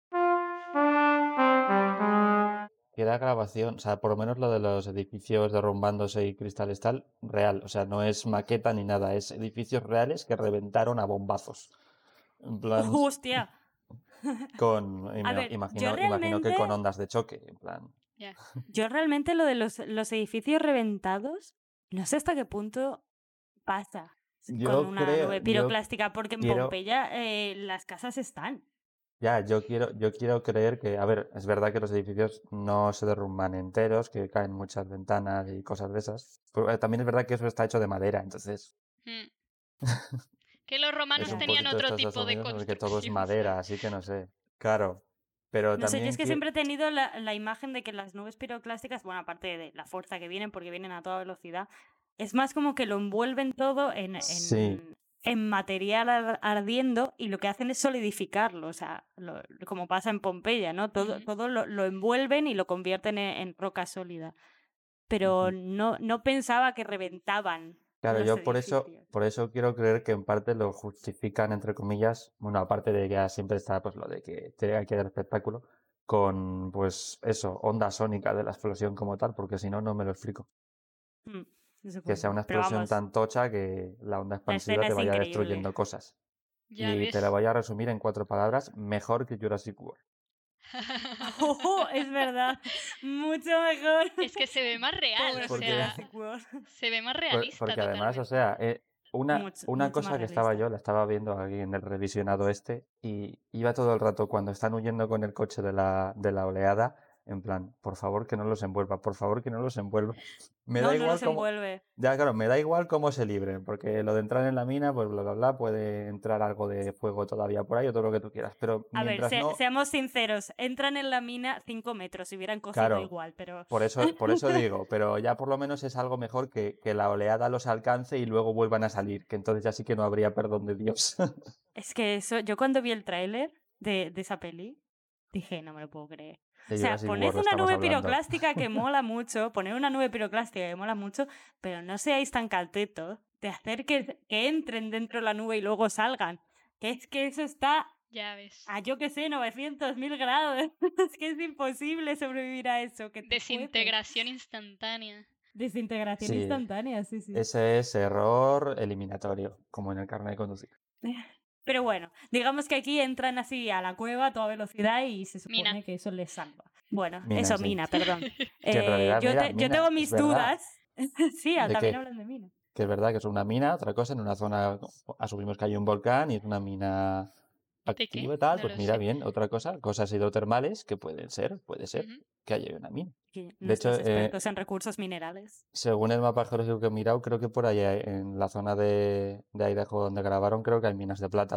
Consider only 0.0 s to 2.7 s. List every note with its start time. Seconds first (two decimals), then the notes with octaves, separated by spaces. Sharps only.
0.13 F4
0.75 D4
1.38 C4
1.69 G3
2.00 G#3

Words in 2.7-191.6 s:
era grabación, o sea, por lo menos lo de los edificios derrumbándose y cristales tal, real, o sea, no es maqueta ni nada, es edificios reales que reventaron a bombazos. En plan, ¡Hostia! con, ima- ver, yo imagino, imagino que con ondas de choque, en plan. Yo realmente lo de los, los edificios reventados, no sé hasta qué punto pasa Yo con una creo- nube piroclástica, porque en quiero- Pompeya eh, las casas están. Ya, yo quiero, yo quiero creer que, a ver, es verdad que los edificios no se derrumban enteros, que caen muchas ventanas y cosas de esas. Pero eh, también es verdad que eso está hecho de madera, entonces Mm. que los romanos tenían otro tipo de construcción. que todo es madera, así que no sé. Claro, pero No sé, también yo es que siempre he tenido la, la imagen de que las nubes piroclásticas, bueno, aparte de la fuerza que vienen, porque vienen a toda velocidad, es más como que lo envuelven todo en, en, Sí. En material ar- ardiendo y lo que hacen es solidificarlo, o sea, lo- como pasa en Pompeya, ¿no? Todo, todo lo, lo envuelven y lo convierten en, en roca sólida. Pero no, no pensaba que reventaban. Claro, yo por eso, por eso quiero creer que en parte lo justifican, entre comillas, bueno, aparte de que ya siempre está pues lo de que tiene que dar espectáculo, con pues eso, onda sónica de la explosión como tal, porque si no, no me lo explico. Mm, no Que sea una explosión vamos, tan tocha que la onda expansiva te vaya increíble. destruyendo cosas. Ya y ves. te la voy a resumir en cuatro palabras, mejor que Jurassic World. Oh, es verdad, mucho mejor. Es que se ve más real, o Porque- sea, Jurassic World. se ve más realista. Porque además, o sea, eh, una, Mucho- una mucho cosa que estaba yo, la estaba viendo aquí en el revisionado este, y iba todo el rato cuando están huyendo con el coche de la, de la oleada, en plan, por favor que no los envuelva, por favor que no los envuelva. Me no, da no igual los cómo, envuelve. ya claro, me da igual cómo se libren, porque lo de entrar en la mina, pues bla bla bla, puede entrar algo de fuego todavía por ahí o todo lo que tú quieras, pero A ver, se- no, seamos sinceros, entran en la mina 5 metros, si hubieran cogido Claro. igual, pero... Por eso, por eso digo, pero ya por lo menos es algo mejor que, que la oleada los alcance y luego vuelvan a salir, que entonces ya sí que no habría perdón de Dios. Es que eso, yo cuando vi el tráiler de, de esa peli, dije, no me lo puedo creer. O sea, poned una nube hablando. piroclástica que mola mucho, poned una nube piroclástica que mola mucho, pero no seáis tan caltetos de hacer que, que entren dentro de la nube y luego salgan. Que es que eso está Ya ves. a yo que sé, 900, 1000 grados. es que es imposible sobrevivir a eso. Que. Desintegración instantánea. Desintegración Sí. instantánea, sí, sí. Ese es error eliminatorio, como en el carnet de conducir. Pero bueno, digamos que aquí entran así a la cueva a toda velocidad y se supone Mina. que eso les salva. Bueno, Mina, eso, sí. mina, perdón. Eh, realidad, yo, mira, te- yo tengo mis dudas. sí, ¿De también hablan de mina. Que es verdad que es una mina, otra cosa, en una zona, asumimos que hay un volcán y es una mina. Activa y tal, No pues mira sé. bien, otra cosa, cosas hidrotermales que pueden ser, puede ser que haya una mina. De hecho, eh, en recursos minerales. Según el mapa geológico que he mirado, creo que por allá en la zona de, de Idaho donde grabaron, creo que hay minas de plata.